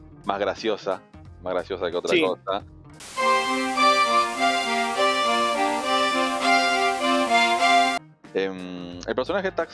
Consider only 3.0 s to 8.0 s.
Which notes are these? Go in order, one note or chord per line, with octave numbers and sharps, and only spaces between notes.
A#3 G4 C5 C6
C4 G4
C4 G4 D5 D6
A#3 F4
C4 G4 F5
A#3 G4
C4 G4 D5
A#3 F4
A#3 D4 G4
C4 G4 D5
C4 F4
C4 G4 F5
C4 G4
C4 F4 D5
A#3 F4 F5
C4 G4 F5